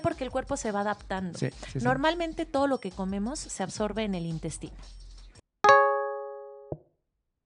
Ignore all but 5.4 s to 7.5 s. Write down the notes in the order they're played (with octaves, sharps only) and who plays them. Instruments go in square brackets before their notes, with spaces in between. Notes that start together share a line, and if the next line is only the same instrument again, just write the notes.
[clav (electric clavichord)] G#4 C#5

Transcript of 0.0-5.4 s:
Porque el cuerpo se va adaptando. Sí. Normalmente todo lo que comemos se absorbe en el intestino.